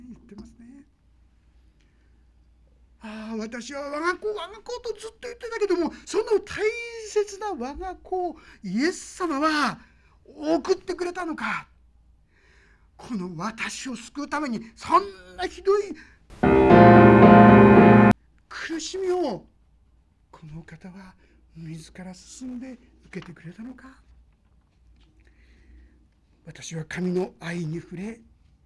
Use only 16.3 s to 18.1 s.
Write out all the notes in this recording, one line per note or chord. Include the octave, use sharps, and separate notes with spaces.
C2
A#2 F3 G#3
C2
A#2 F3 G#3
C2
A#2 F3 G#3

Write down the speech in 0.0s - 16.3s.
言ってますね。ああ私は我が子我が子とずっと言ってたけどもその大切な我が子をイエス様は送ってくれたのか。この私を救うためにそんなひどい